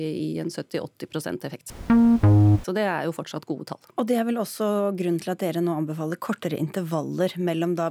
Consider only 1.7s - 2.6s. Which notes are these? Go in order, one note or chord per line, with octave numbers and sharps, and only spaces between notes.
A#3
G#2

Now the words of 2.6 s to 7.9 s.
Så det er jo fortsatt gode tall. Og det er vel også grunnen til at dere nå anbefaler kortere intervaller mellom da